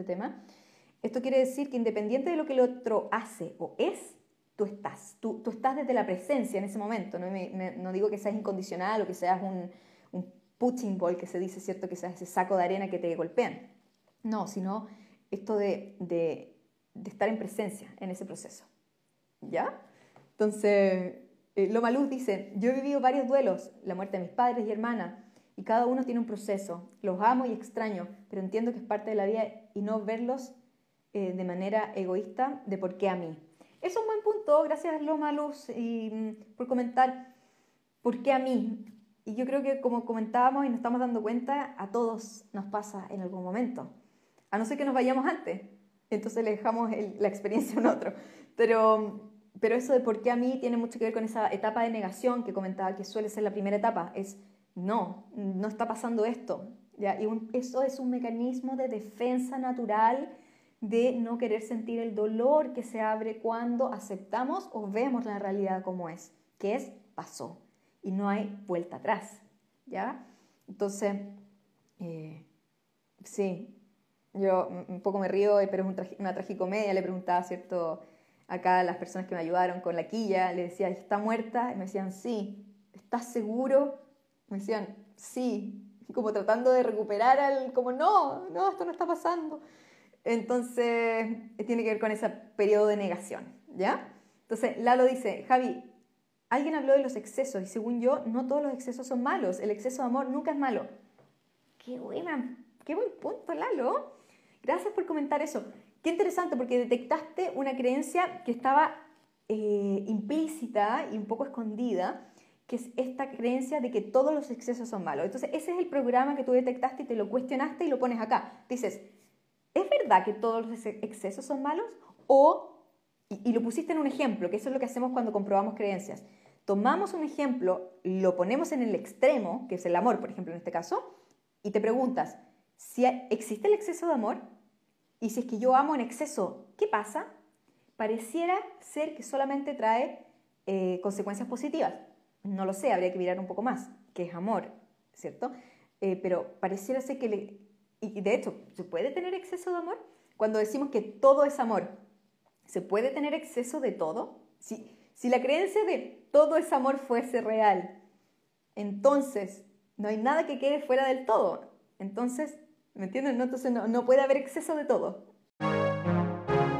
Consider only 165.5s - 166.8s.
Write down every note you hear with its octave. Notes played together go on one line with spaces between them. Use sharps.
G#2 D#3 C#5
G#2 F3
D#2 C#3 F3 G#4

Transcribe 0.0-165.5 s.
tema. Esto quiere decir que independiente de lo que el otro hace o es, tú estás. Tú, estás desde la presencia en ese momento. No, digo que seas incondicional o que seas un, un punching ball que se dice, ¿cierto? Que seas ese saco de arena que te golpean. No, sino esto de, de, estar en presencia en ese proceso. ¿Ya? Entonces, eh, Loma Luz dice, yo he vivido varios duelos, la muerte de mis padres y hermanas, y cada uno tiene un proceso. Los amo y extraño, pero entiendo que es parte de la vida y no verlos eh, de manera egoísta de por qué a mí. Es un buen punto, gracias Loma Luz mm, por comentar por qué a mí. Y yo creo que como comentábamos y nos estamos dando cuenta, a todos nos pasa en algún momento. A no ser que nos vayamos antes, entonces le dejamos la experiencia a un otro. Pero, pero eso de por qué a mí tiene mucho que ver con esa etapa de negación que comentaba, que suele ser la primera etapa. Es, no, no está pasando esto. ¿ya? Y eso es un mecanismo de defensa natural de no querer sentir el dolor que se abre cuando aceptamos o vemos la realidad como es, que es pasó y no hay vuelta atrás, ¿ya? Entonces, eh, sí, yo un poco me río, pero es una tragicomedia, le preguntaba, ¿cierto? Acá las personas que me ayudaron con la quilla, le decía, ¿está muerta? Y me decían, sí. ¿Estás seguro? Me decían, sí. Como tratando de recuperar al, como, no, no, esto no está pasando. Entonces, tiene que ver con ese periodo de negación, ¿ya? Entonces, Lalo dice, Javi, alguien habló de los excesos y según yo, no todos los excesos son malos. El exceso de amor nunca es malo. Qué buena, qué buen punto, Lalo. Gracias por comentar eso. Qué interesante porque detectaste una creencia que estaba eh, implícita y un poco escondida, que es esta creencia de que todos los excesos son malos. Entonces, ese es el programa que tú detectaste y te lo cuestionaste y lo pones acá. Dices, ¿es verdad que todos los excesos son malos? O, y, lo pusiste en un ejemplo, que eso es lo que hacemos cuando comprobamos creencias. Tomamos un ejemplo, lo ponemos en el extremo, que es el amor, por ejemplo, en este caso, y te preguntas, si existe el exceso de amor, y si es que yo amo en exceso, ¿qué pasa? Pareciera ser que solamente trae eh, consecuencias positivas. No lo sé, habría que mirar un poco más, que es amor, ¿cierto? Eh, pero pareciera ser que y de hecho, ¿se puede tener exceso de amor? Cuando decimos que todo es amor, ¿se puede tener exceso de todo? Si, si la creencia de todo es amor fuese real, entonces no hay nada que quede fuera del todo. Entonces, ¿me entienden? No, entonces no, puede haber exceso de todo.